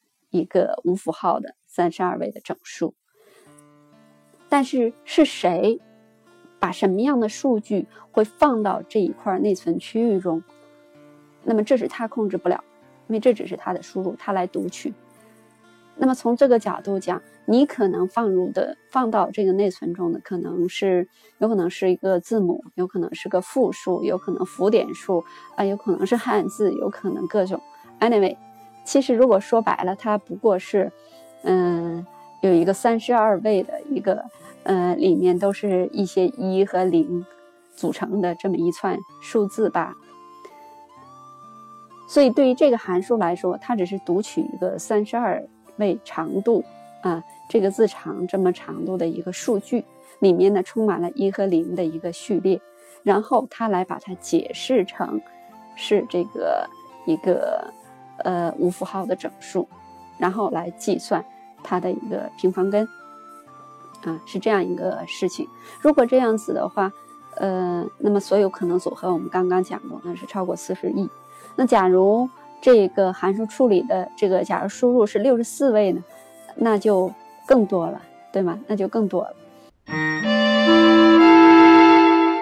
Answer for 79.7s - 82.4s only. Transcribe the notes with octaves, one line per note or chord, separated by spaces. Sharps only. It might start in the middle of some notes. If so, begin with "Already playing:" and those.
D#3 A#6
A3 C4 D5
E4
G4 A4 F5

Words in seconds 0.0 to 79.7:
一个无符号的三十二位的整数，但是是谁把什么样的数据会放到这一块内存区域中？那么这是他控制不了，因为这只是他的输入，他来读取。那么从这个角度讲，你可能放入的放到这个内存中的，可能是有可能是一个字母，有可能是个复数，有可能浮点数啊，有可能是汉字，有可能各种。Anyway。其实，如果说白了，它不过是，嗯，有一个三十二位的一个，呃，里面都是一些一和零组成的这么一串数字吧。所以对于这个函数来说，它只是读取一个三十二位长度啊，这个字长这么长度的一个数据，里面呢充满了一和零的一个序列，然后它来把它解释成是这个一个呃无符号的整数，然后来计算它的一个平方根啊，是这样一个事情。如果这样子的话，呃，那么所有可能组合我们刚刚讲过，那是超过四十亿。那假如这个函数处理的这个，假如输入是六十四位呢，那就更多了，对吗？那就更多了，